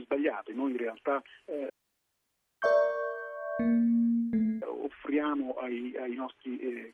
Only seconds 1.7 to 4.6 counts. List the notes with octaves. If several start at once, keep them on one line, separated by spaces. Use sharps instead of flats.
A#4 D5 E5 C#6 G6
A#3
A3